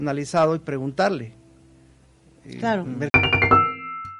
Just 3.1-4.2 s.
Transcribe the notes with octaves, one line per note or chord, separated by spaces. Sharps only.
D7
F7
D7
C7
E6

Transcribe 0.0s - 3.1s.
analizado y preguntarle. Eh, Claro. Ver